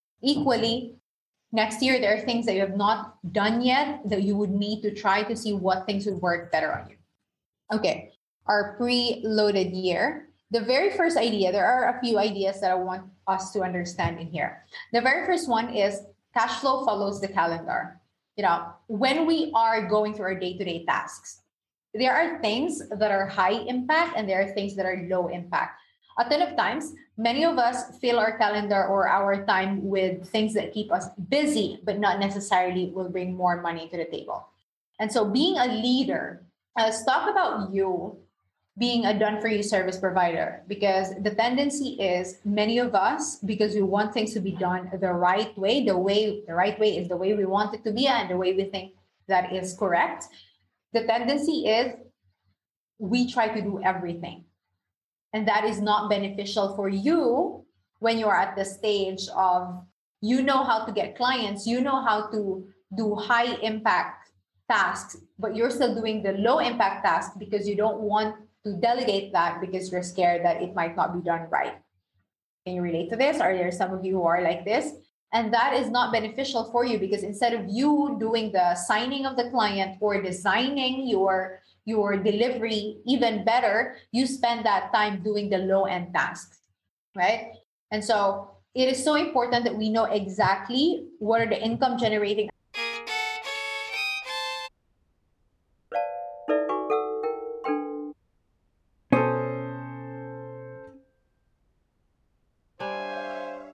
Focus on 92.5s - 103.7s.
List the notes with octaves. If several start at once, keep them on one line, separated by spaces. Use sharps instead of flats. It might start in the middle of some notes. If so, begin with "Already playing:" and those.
A#3 G#4
A4 F#5
A4 C#5
G5 D#6
C5 A5
B4 C5 D5 F5 A5
D#4 E4 A4 B4 D5 E5
F#4 B4 G#5 C#6 D6
A4 F#5 E6
E4 A#4 G5
D4 A4 B4 G5 C6
B2 C#4 A4 C5 D#6
G3 D4 C5 C#5 E5 F5 G#5